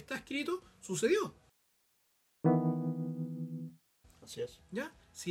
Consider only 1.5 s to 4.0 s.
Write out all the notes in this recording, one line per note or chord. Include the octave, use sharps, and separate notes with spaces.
D#3 E3 B3